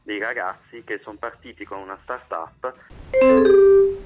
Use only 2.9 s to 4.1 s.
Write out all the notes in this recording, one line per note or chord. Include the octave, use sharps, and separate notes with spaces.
C5
C4
A4
G#4
G4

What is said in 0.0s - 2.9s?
dei ragazzi che sono partiti con una start-up